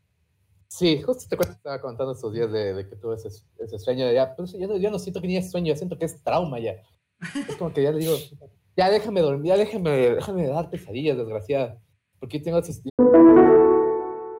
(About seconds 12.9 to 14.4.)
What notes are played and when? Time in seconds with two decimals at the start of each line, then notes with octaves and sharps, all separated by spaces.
12.99 B3
13.14 E4
13.29 A4
13.36 F#4
13.45 A4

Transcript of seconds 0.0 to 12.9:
Sí, justo te cuento, estaba contando estos días de, de que tuve ese, ese sueño. Ya, pues, yo, no, yo no siento que ni es sueño, yo siento que es trauma ya. Es como que ya le digo, ya déjame dormir, ya déjame, déjame dar pesadillas, desgraciada. Porque yo tengo